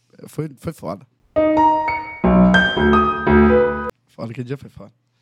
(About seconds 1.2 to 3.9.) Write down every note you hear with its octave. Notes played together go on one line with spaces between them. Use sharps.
D#4
A#5
C#7
B1
G6
D2
D#6
D2
B4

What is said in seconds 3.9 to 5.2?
Foda, aquele dia foi foda.